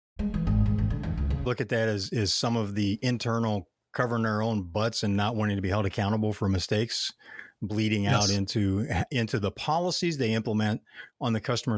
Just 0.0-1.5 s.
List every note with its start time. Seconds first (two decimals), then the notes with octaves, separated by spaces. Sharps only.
0.19 G#3
0.34 E3
0.47 G#1
0.66 G#2
0.78 A1
0.90 D3
1.03 E2
1.17 C#2
1.30 C#3